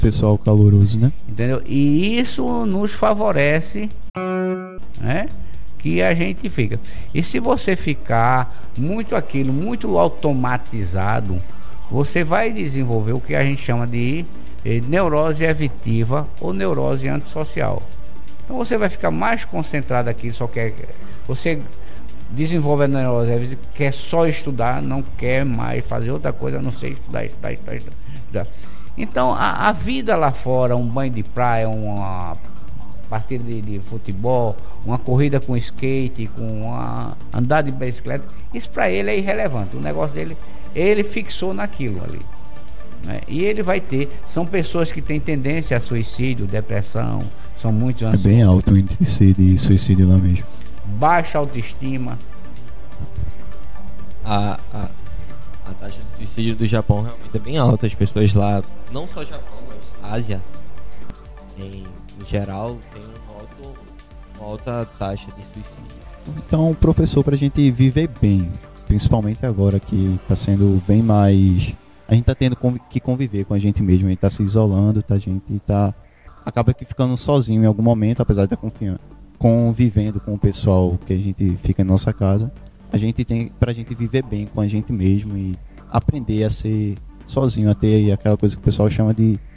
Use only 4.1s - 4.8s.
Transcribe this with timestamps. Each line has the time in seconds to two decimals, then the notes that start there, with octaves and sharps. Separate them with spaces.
4.16 F#3